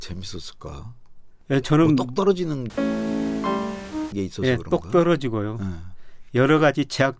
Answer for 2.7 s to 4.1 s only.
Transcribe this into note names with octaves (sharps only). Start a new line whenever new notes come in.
A1 A3 C#4
G3 C6
D#4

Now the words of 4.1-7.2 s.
게 있어서 예, 그런가? 똑 떨어지고요. 예. 여러 가지 제약